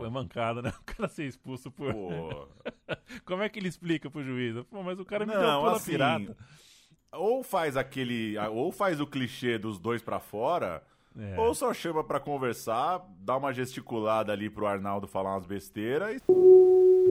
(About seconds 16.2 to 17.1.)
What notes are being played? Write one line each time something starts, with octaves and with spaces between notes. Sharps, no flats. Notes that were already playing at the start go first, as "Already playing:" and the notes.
F#4